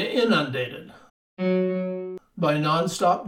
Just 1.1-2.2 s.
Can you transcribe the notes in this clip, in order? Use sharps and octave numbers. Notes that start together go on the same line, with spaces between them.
F#3
F#3